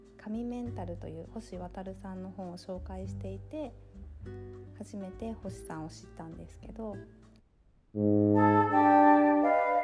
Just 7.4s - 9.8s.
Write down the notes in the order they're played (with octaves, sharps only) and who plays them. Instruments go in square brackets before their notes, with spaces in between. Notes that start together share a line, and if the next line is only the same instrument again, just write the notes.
[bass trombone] G#2
[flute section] G#4 A4 A5
[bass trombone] D4 [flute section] G4 G5 A5
[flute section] B4 D#5 F5